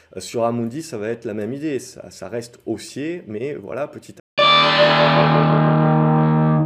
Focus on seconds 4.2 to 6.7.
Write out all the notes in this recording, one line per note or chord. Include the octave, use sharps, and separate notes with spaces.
D#2 D5